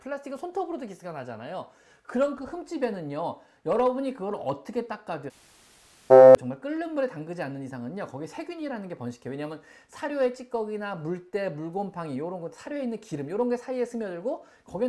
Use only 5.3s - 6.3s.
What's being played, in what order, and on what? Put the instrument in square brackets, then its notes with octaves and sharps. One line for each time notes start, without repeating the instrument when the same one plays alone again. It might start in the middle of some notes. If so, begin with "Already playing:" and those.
[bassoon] C3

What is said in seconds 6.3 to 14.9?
정말 끓는 물에 담그지 않는 이상은요, 거기에 세균이라는 게 번식해요. 왜냐하면 사료의 찌꺼기나 물때, 물곰팡이, 이런 거, 사료에 있는 기름, 이런 게 사이에 스며들고, 거기에